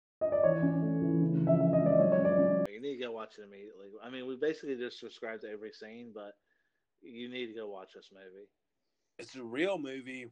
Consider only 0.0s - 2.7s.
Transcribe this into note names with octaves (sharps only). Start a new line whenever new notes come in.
D#5
D5
E3 C#5
C#4
A3
E3
C#3
F3
E5
F3 E5
D#5
G#3
D5
F#3 C#5
C#5
C#4
D5
C#4